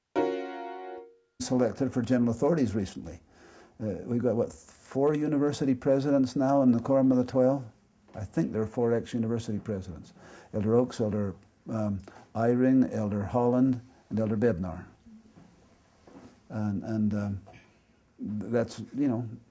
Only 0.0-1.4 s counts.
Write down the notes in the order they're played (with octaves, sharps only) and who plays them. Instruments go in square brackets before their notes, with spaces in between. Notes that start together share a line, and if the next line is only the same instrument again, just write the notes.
[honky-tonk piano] C#4 F4 F#4 A#4